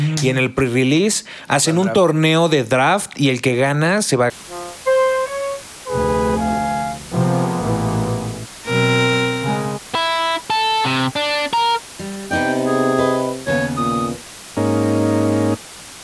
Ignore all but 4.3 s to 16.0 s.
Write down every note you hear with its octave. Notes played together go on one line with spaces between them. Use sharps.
F3
C5
C#5
F1 D2 G#4 B4
F5 G#5
C3 F3 G#3 A#3 B3
A1 A#2 E3
B2 F#3 C4 A#4
C#3 G#3
E4
A4
C3
D4
A#4
G3
C3 B3 D#4 D5 G5
G#4
B4 D#5
D#2 C#3 B3 C#5
A#2 D#6
G#2 A#3 C#4 D#4